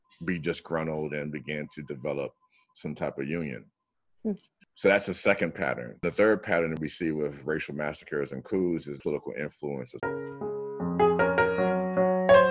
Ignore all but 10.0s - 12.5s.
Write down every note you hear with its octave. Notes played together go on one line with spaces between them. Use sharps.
C#3 A#4
G#3
F2
G#4
C#4 A#4
A#4
F#3
F#3
C#5
C5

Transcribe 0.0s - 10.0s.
be disgruntled and begin to develop some type of union. Hmm. So that's the second pattern. The third pattern that we see with racial massacres and coups is political influence of